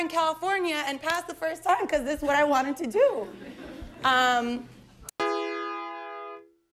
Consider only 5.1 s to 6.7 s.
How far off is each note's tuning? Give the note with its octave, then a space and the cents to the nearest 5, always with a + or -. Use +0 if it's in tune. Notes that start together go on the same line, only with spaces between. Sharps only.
E4 +40 G#4 -25 B4 +0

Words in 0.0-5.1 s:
in California and passed the first time because this is what I wanted to do. Um,